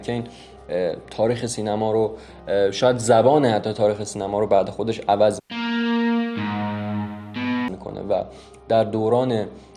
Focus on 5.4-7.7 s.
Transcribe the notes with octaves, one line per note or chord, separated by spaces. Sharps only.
A#3
G#2
B2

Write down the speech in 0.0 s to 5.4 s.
کین تاریخ سینما رو شاید زبان حتی تاریخ سینما رو بعد خودش عوض